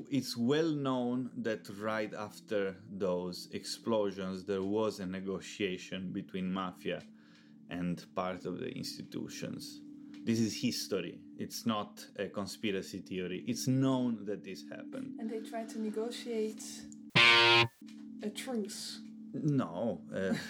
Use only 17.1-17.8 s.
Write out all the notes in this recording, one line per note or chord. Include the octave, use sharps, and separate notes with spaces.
A#2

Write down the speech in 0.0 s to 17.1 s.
it's well known that right after those explosions there was a negotiation between mafia and part of the institutions this is history it's not a conspiracy theory it's known that this happened And they tried to negotiate